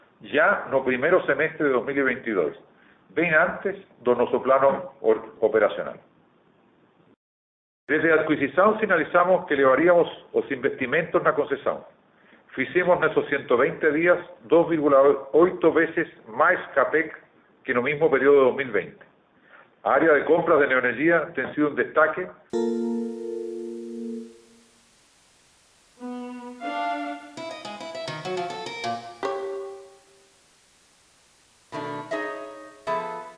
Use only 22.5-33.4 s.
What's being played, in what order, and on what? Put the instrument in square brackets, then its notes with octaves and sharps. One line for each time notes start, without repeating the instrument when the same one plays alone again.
[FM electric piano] A#3 F4 A4 A#4
[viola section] B3
D4 F5
[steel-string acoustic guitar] E4
D#5
G#3
E4
E5
D#3
F#3
F3
A4
A#4
A#2
[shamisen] G4 C#5
[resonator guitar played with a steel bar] B2 D#3 A3 D4
D#4 G#4 C#5 D#5 E5
F3 B3 G#4 A4 E5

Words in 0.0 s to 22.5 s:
ya no primero semestre de 2022, bien antes de nuestro plano operacional. Desde la adquisición finalizamos que elevaríamos los investimentos en la concesión. Fizemos esos 120 días 2,8 veces más CAPEC que en el mismo periodo de 2020. área de compras de neoenergía ha sido un destaque,